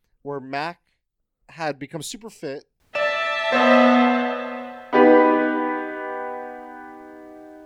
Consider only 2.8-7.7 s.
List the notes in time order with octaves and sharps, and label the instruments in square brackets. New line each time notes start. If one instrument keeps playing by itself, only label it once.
[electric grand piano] D5 E7 [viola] E5 A5
[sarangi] B3 [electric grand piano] C5 C#5 D#5
[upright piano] B3 D#4 G4 B4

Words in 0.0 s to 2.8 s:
where Mac had become super fit,